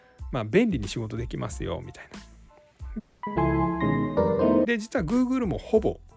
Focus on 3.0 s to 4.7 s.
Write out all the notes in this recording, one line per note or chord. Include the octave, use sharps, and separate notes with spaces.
G#3 B5
C#2 F3 E4 A4 G#5 C6
B2 D#3 G#3 C#4 C6 A#6
F2 G3 A#4 B4 D5
A3 B3 D#4 E4 C5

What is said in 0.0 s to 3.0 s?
まあ、便利に仕事できますよみたいな。